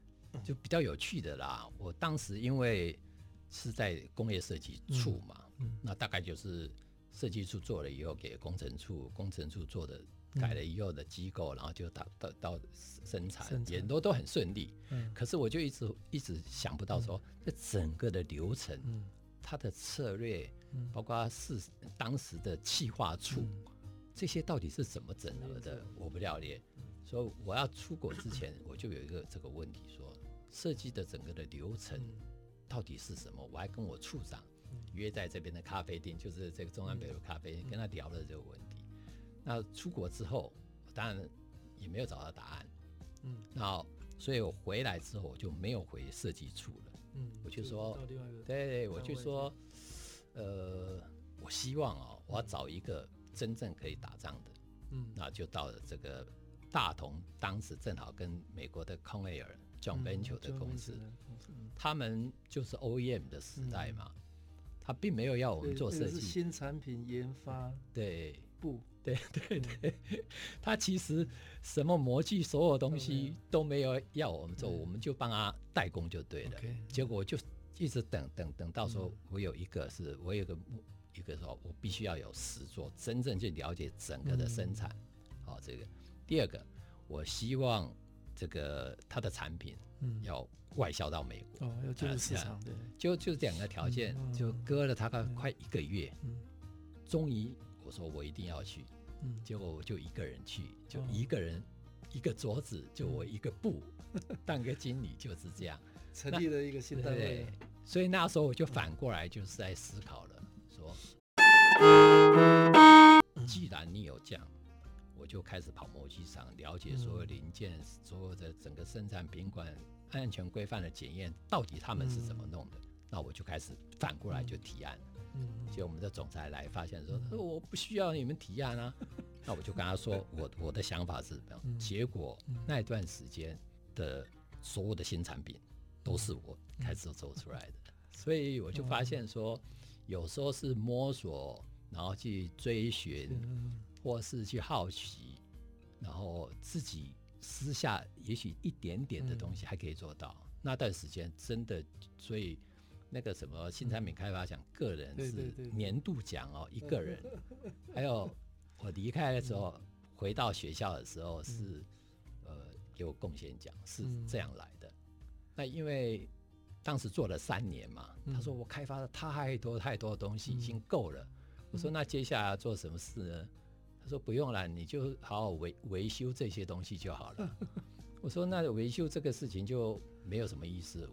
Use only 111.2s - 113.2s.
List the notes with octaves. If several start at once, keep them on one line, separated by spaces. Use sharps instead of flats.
A5
D#3 G#4
E3
D#4 C#6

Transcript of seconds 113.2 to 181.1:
既然你有这样。我就开始跑模具厂，了解所有零件，嗯、所有的整个生产品管安全规范的检验，到底他们是怎么弄的？嗯、那我就开始反过来就提案。嗯，结果我们的总裁来发现说，嗯、我不需要你们提案啊。嗯、那我就跟他说，我我的想法是怎么样？嗯、结果那段时间的所有的新产品都是我开始做出来的，嗯、所以我就发现说，有时候是摸索，然后去追寻。或是去好奇，然后自己私下也许一点点的东西还可以做到。嗯、那段时间真的，所以那个什么新产品开发奖，嗯、个人是年度奖哦，一个人。还有我离开的时候，嗯、回到学校的时候是、嗯、呃给我贡献奖，是这样来的。嗯、那因为当时做了三年嘛，嗯、他说我开发了太多太多的东西，已经够了。嗯、我说那接下来要做什么事呢？他说不用了，你就好好维维修这些东西就好了。我说那维修这个事情就没有什么意思。